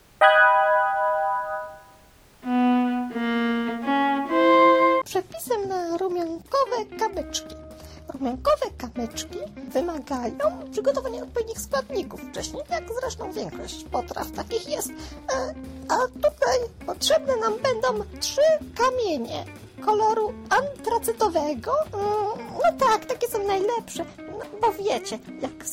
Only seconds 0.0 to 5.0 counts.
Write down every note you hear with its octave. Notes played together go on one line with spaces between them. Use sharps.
D#5 G5 B5 D#6 F#6 G#6
B3
A#3
C#4
E4 C5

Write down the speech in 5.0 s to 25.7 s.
przepisem na rumiankowe kamyczki. Rumiankowe kamyczki wymagają przygotowania odpowiednich składników wcześniej, jak zresztą większość potraw takich jest. E, A tutaj potrzebne nam będą trzy kamienie koloru antracytowego. Mm, No tak, takie są najlepsze. No, bo wiecie, jak